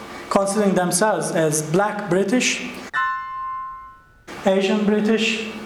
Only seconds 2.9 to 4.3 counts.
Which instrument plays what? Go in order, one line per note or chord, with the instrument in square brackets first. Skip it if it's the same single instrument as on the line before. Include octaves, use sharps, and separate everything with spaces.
[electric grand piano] C6 E6 F#6 A6 A#6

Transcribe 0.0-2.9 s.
considering themselves as black British,